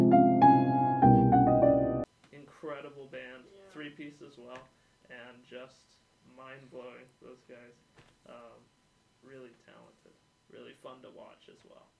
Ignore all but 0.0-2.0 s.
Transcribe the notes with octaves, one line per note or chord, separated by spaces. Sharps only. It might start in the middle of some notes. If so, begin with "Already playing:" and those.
Already playing: C3 F3 G#3
F5
G#5
C2 B2 G3 A#3 G5
F#5
D#5
D5